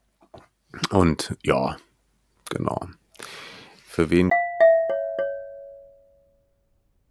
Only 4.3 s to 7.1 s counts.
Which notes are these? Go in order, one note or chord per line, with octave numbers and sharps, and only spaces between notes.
F5
E5
C#5
C#5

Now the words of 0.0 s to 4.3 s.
Und ja, genau. Für wen?